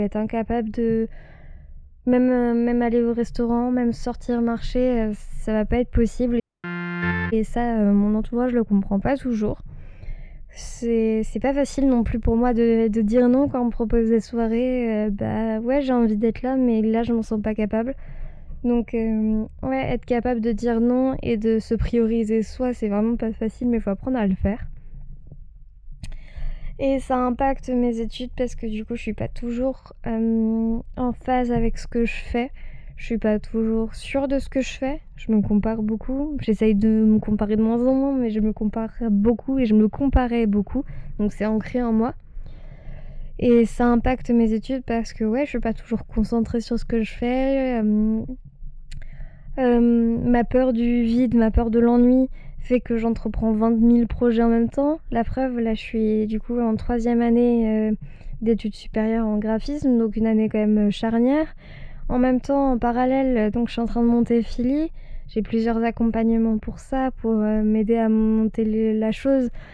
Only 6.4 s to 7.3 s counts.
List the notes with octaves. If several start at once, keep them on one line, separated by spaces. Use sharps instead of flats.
F3
F2 A4